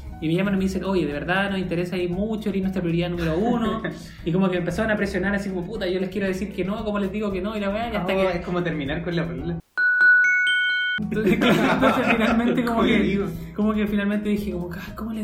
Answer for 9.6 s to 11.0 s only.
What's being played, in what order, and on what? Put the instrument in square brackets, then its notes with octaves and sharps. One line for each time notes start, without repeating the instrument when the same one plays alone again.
[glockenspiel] F#6
F#6
C#7
G7
F#6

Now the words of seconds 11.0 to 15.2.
Entonces, entonces finalmente como ¿Cómo le que, como que finalmente dije como "Ah, ¿cómo le